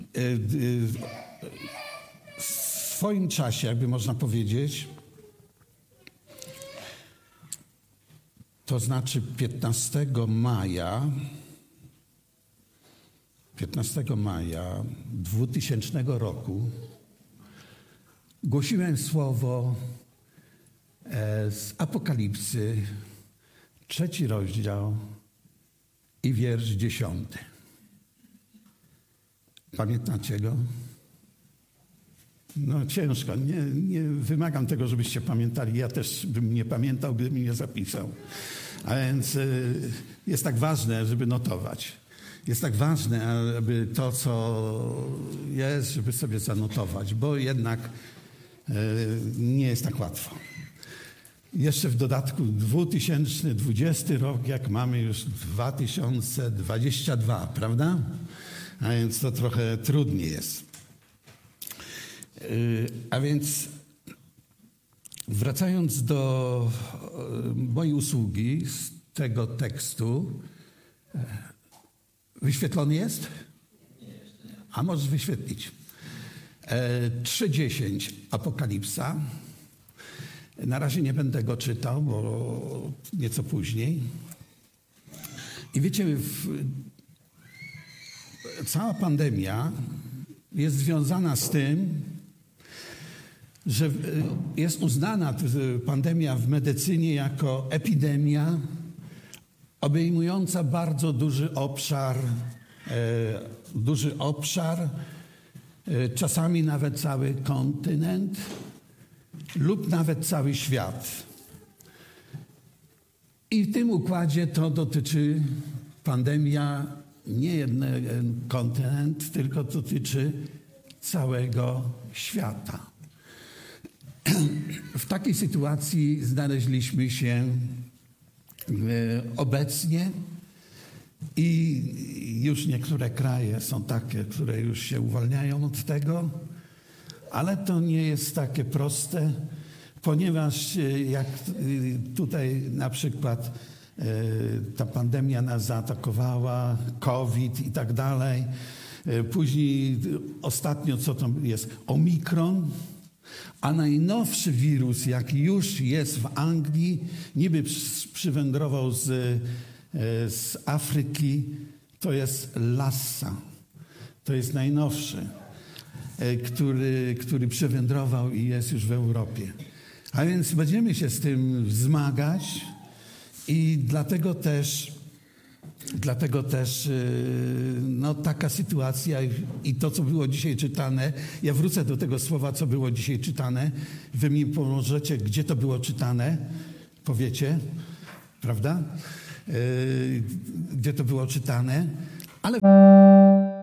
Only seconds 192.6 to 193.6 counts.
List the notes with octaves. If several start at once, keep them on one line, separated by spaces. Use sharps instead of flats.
G3